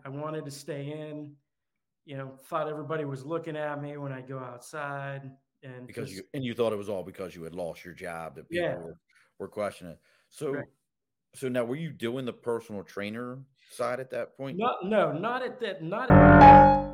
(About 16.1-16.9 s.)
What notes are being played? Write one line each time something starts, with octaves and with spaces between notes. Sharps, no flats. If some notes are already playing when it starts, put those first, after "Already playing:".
Already playing: G1 F#2 D3
G#5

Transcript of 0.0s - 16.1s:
I wanted to stay in, you know, thought everybody was looking at me when I go outside and because just, you and you thought it was all because you had lost your job that people yeah. were, were questioning. So right. So now were you doing the personal trainer side at that point? No, no, not at that not